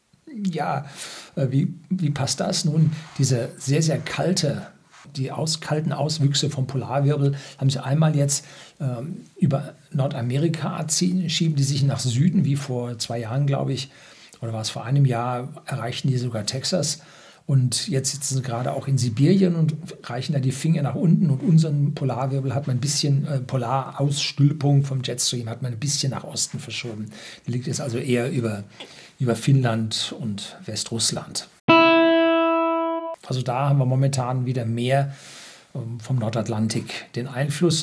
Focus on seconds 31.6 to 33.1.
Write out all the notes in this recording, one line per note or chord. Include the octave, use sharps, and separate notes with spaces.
E4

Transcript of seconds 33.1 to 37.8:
Also da haben wir momentan wieder mehr ähm, vom Nordatlantik den Einfluss.